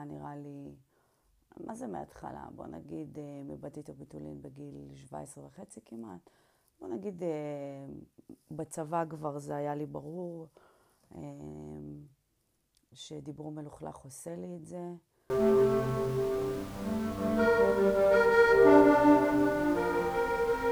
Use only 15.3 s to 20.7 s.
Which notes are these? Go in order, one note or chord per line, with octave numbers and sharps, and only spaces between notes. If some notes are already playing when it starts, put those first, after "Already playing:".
Already playing: C3
A3
A3
C3
C3
C3
G2
G2
G2
A3
G2
A3
A#4
G3
G3
G3
A#4
A#4
C3
D4
D4
C3
D4
D4
F3
A#4
C4
A#4
C4
A#4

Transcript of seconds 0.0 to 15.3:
נראה לי, מה זה מההתחלה? בוא נגיד מבתית וביטולין בגיל 17 וחצי כמעט. בוא נגיד, אה, בצבא כבר זה היה לי ברור אה, שדיבור מלוכלך עושה לי את זה,